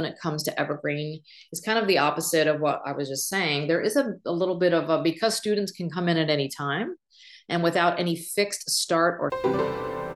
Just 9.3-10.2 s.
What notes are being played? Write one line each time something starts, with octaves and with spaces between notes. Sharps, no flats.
C5
F#1 E2 C3 G3 C4 G4 B4
D5
A4 C5